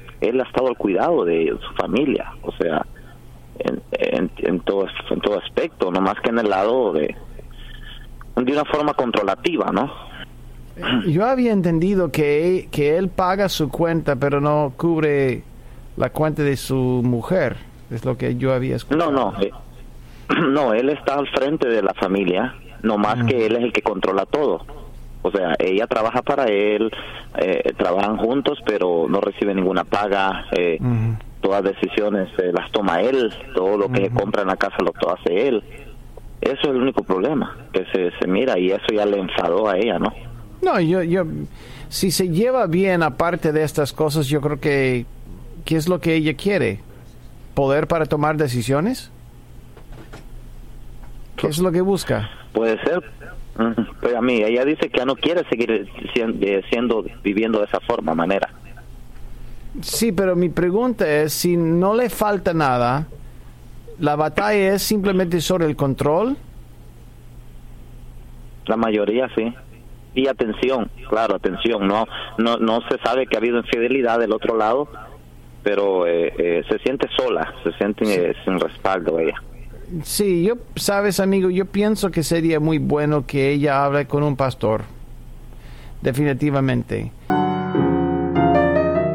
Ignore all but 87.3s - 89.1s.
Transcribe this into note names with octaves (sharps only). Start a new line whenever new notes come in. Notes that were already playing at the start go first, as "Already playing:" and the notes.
Already playing: G2 D3 F#3 F#5
E2 C#3 F3
E2 C#3 F3 F5
D5
D#5
D#3 F#3 E5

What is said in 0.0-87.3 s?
él ha estado al cuidado de su familia, o sea, en, en, todo en todo aspecto, no más que en el lado de de una forma controlativa, ¿no? Yo había entendido que, que él paga su cuenta, pero no cubre la cuenta de su mujer. Es lo que yo había escuchado. No, no. eh, no, él está al frente de la familia, no más que él es el que controla todo. O sea, ella trabaja para él, eh, trabajan juntos, pero no recibe ninguna paga. eh, Ujú. Todas decisiones eh, las toma él, todo lo que se compra en la casa lo todo hace él. Eso es el único problema, que se, se mira y eso ya le enfadó a ella, ¿no? No, yo, yo, si se lleva bien aparte de estas cosas, yo creo que, ¿qué es lo que ella quiere? ¿Poder para tomar decisiones? ¿Qué es lo que busca? Puede ser. Pero a mí, ella dice que ya no quiere seguir sien- eh, siendo, viviendo de esa forma, manera. Sí, pero mi pregunta es, si no le falta nada, ¿la batalla es simplemente sobre el control? La mayoría sí. Y atención, claro, atención. No, no, no se sabe que ha habido infidelidad del otro lado, pero eh, eh, se siente sola, se siente eh, sin respaldo ella. Sí, yo, sabes, amigo, yo pienso que sería muy bueno que ella hable con un pastor. Definitivamente.